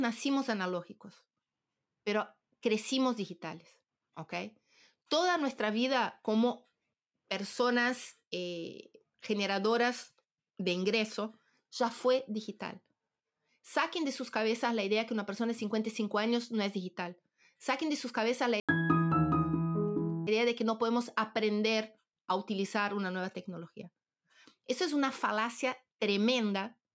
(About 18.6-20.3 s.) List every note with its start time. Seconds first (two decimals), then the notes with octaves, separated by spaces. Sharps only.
18.69 E3 G#6
18.90 E3 D#6
19.11 D#2 E6
19.32 E3 D#6
19.53 E3
19.75 G#3
19.96 E3